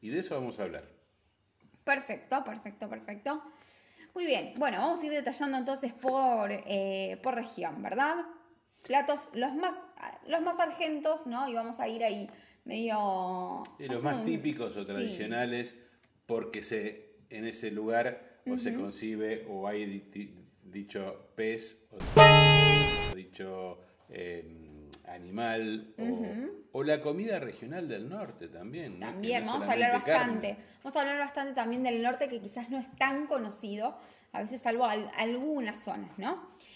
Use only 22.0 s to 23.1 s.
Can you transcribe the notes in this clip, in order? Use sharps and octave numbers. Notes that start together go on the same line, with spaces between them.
D3 G#4 A4 D#5